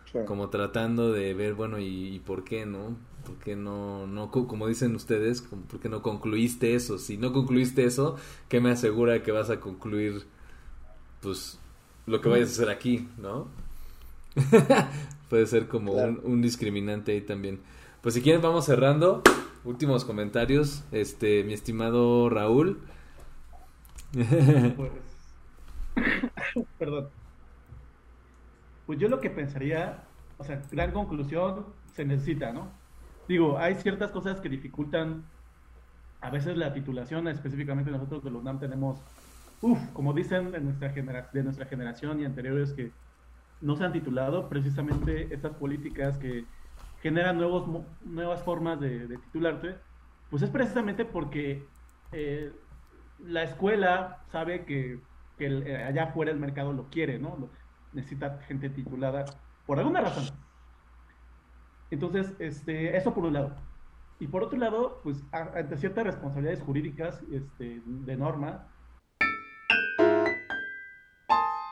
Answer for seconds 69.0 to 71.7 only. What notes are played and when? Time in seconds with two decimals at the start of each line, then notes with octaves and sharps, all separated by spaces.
69.21 E6 A6 C#7 D7
69.70 F#6 G6 D#7 E7
69.98 G#2 E4 F4
70.26 B6
70.50 G6
71.29 G#5 A5 C6 D#6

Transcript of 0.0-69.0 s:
Como tratando de ver, bueno, ¿y, y por qué, no? ¿Por qué no, no, co- como dicen ustedes, por qué no concluiste eso? Si no concluiste eso, ¿qué me asegura que vas a concluir, pues, lo que vayas a hacer aquí, ¿no? Puede ser como Claro. un, un discriminante ahí también. Pues si quieren vamos cerrando. Últimos comentarios, este, mi estimado Raúl. Pues, perdón. Pues yo lo que pensaría, o sea, gran conclusión, se necesita, ¿no? Digo, hay ciertas cosas que dificultan a veces la titulación, específicamente nosotros de la UNAM tenemos, uff, como dicen de nuestra, genera- de nuestra generación y anteriores que no se han titulado, precisamente estas políticas que generan nuevos, nuevas formas de, titularte, pues es precisamente porque eh, la escuela sabe que, eh, allá afuera el mercado lo quiere, ¿no? Lo- necesita gente titulada por alguna razón. Entonces, este, eso por un lado. Y por otro lado, pues ante ciertas responsabilidades jurídicas este, de norma,